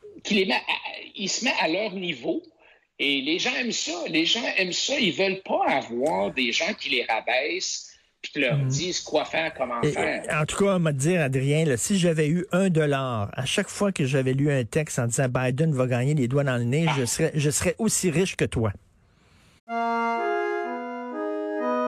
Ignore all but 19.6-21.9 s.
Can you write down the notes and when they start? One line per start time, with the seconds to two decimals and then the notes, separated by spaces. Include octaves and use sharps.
19.69 A#3 F5
20.17 F4 G#4
20.65 B3
21.12 D#4 G#4
21.60 B3 D#5